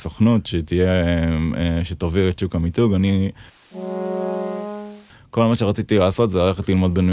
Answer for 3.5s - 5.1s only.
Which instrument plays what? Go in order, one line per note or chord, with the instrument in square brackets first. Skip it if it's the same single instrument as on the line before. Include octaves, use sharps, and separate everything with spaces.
[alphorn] F#3 [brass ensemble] G#3